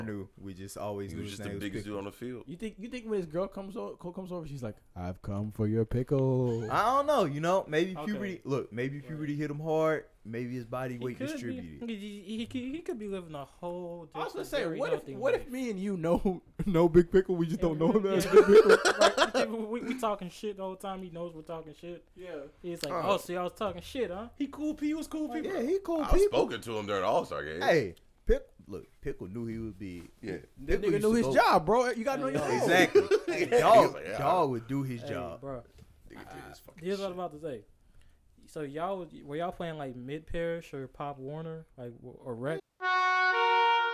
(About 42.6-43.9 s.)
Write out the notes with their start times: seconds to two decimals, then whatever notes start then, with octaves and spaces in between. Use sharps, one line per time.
42.82 F#4
43.33 A#4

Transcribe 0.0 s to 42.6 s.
knew. We just always He knew was his just the name biggest Pickle. dude on the field. You think you think when his girl comes over, comes over, she's like, "I've come for your pickle." I don't know. You know, maybe Okay. puberty. Look, maybe puberty hit him hard. Maybe his body He weight distributed. Be, he, he, he, he could be living a whole. I was gonna just say, what if healthy what if me and you know know Big Pickle? We just don't know him as Big Pickle. Right, we, we talking shit the whole time. He knows we're talking shit. Yeah. He's like, Oh. oh, see, I was talking shit, huh? He cool. He was cool people. Yeah, he cool I've people. spoken to him during All Star game. Hey, Pick. Look, Pickle knew he would be. Yeah. Pickle nigga knew his go- job, bro. You gotta know your role. Exactly. He dog, like, yeah. dog would do his Hey, job. bro. Nigga did his fucking Here's what I'm about to say. So y'all were y'all playing like mid parish or Pop Warner like w- or rec